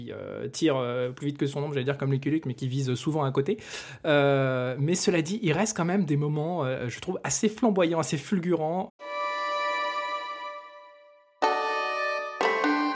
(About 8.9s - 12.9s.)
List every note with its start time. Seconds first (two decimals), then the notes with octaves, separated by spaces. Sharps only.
9.05 D5 B5
11.42 F#4 A4 D5 D#5
12.41 G3 A3 C5 B5 C#6
12.64 D4 G5 C6